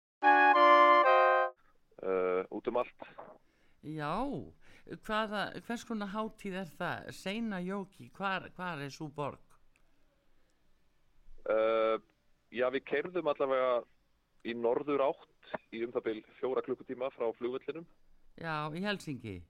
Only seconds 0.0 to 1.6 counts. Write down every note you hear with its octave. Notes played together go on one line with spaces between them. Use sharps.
D4 F#4 G#5
D4 F4 D5 C6
F#4 C5 D#5 F5 G5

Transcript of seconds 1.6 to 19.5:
uh, út um allt. Já, hvaða, hvers konar hátíð er það? Seina Jóki, hvar, hvar er svo borg? Uh, já, við keirðum allavega í norður átt í um það byrj fjóra klukkutíma frá flugvöllinum. Já, í Helsingi.